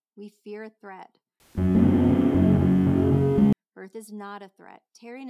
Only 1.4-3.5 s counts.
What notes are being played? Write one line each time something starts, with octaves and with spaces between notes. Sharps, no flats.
F#2
A3
C#3 B3
C#3
F#2
F#2
C#3
C#3
G#3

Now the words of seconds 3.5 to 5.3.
Birth is not a threat. Tearing